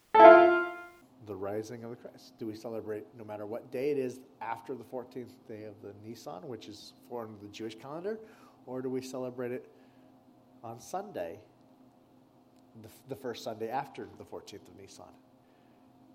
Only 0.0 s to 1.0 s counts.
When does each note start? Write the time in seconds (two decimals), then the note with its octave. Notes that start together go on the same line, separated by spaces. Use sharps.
0.14 A4
0.19 E4
0.24 F4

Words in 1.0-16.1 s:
The rising of the Christ? Do we celebrate no matter what day it is after the 14th day of the Nisan, which is for the Jewish calendar, or do we celebrate it on Sunday, the, the first Sunday after the 14th of Nisan?